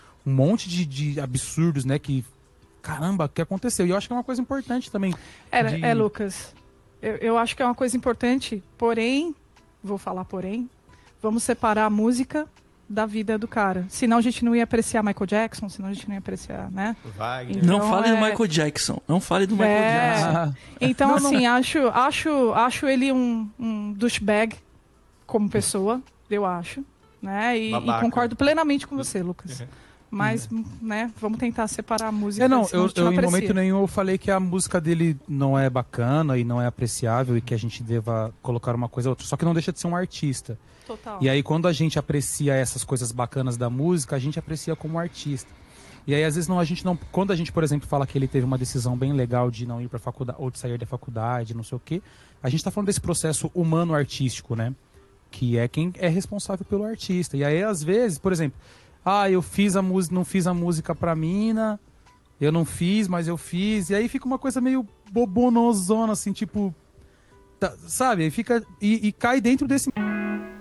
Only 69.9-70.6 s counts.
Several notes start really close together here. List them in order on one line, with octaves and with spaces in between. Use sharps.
G#3 F#4 B3 E4 G#4